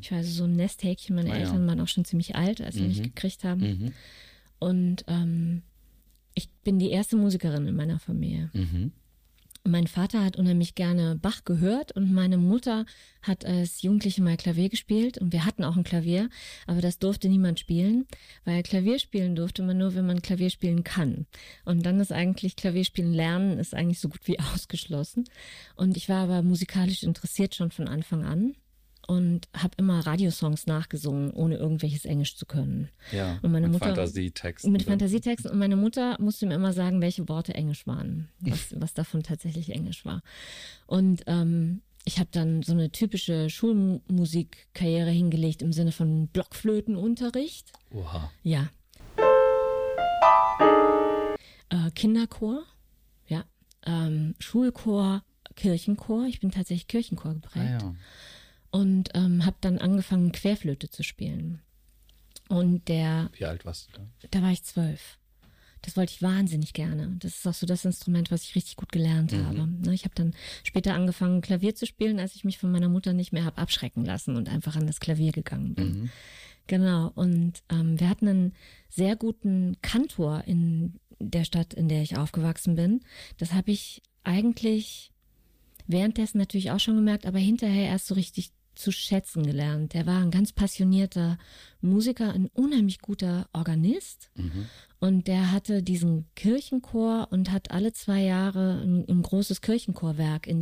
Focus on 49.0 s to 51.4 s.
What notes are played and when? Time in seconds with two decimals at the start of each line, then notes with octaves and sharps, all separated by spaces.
49.18 A4 C5
49.98 F5
50.22 E5 G5 A5 B5 D6 D#6
50.59 D4 D#4 G#4 A4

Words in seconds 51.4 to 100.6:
Äh, Kinderchor, ja. Ähm, Schulchor, Kirchenchor. Ich bin tatsächlich Kirchenchor geprägt. Ah, ja und ähm, habe dann angefangen, Querflöte zu spielen. Und der. Wie alt warst du da? Da war ich zwölf. Das wollte ich wahnsinnig gerne. Das ist auch so das Instrument, was ich richtig gut gelernt mhm. habe. Ne, ich habe dann später angefangen, Klavier zu spielen, als ich mich von meiner Mutter nicht mehr habe abschrecken lassen und einfach an das Klavier gegangen bin. Mhm. Genau. Und ähm, wir hatten einen sehr guten Kantor in der Stadt, in der ich aufgewachsen bin. Das habe ich eigentlich währenddessen natürlich auch schon gemerkt, aber hinterher erst so richtig zu schätzen gelernt. Der war ein ganz passionierter Musiker, ein unheimlich guter Organist. Mhm. Und der hatte diesen Kirchenchor und hat alle zwei Jahre ein, ein, großes Kirchenchorwerk in